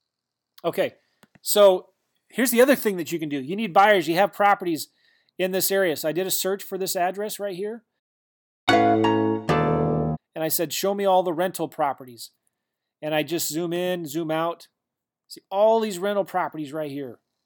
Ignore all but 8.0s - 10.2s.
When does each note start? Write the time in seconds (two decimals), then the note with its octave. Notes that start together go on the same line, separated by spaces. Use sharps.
8.69 A2 C#4 B4 F5 F#5
9.04 C#4 A#5
9.49 E1 D#2 A4 D5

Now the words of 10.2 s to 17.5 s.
and I said, show me all the rental properties. And I just zoom in, zoom out. See all these rental properties right here.